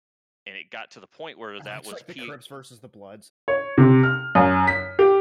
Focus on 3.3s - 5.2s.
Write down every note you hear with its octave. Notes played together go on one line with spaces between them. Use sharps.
C#5
C3
F6
F#2
B6
G4